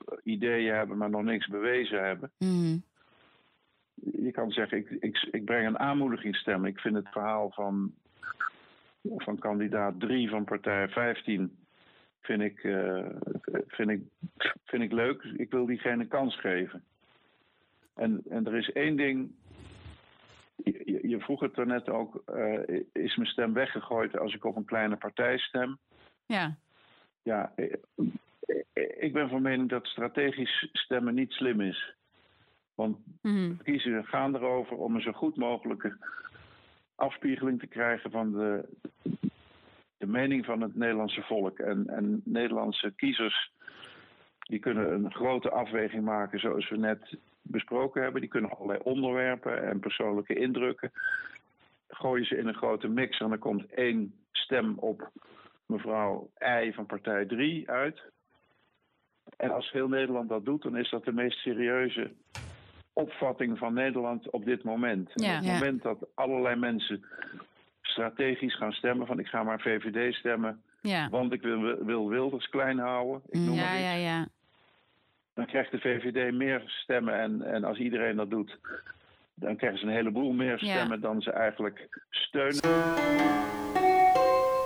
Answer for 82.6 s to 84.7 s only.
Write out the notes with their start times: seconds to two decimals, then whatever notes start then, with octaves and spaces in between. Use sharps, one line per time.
82.64 E3
82.97 D4
83.19 G#2
83.75 F#4
84.15 C5